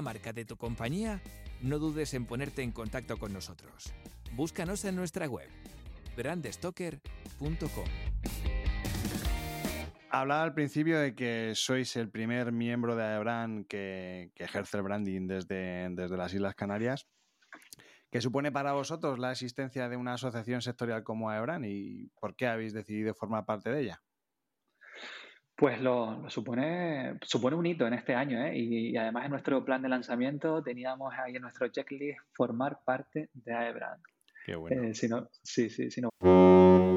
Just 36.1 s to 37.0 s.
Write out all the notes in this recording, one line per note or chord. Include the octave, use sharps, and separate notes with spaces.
F#2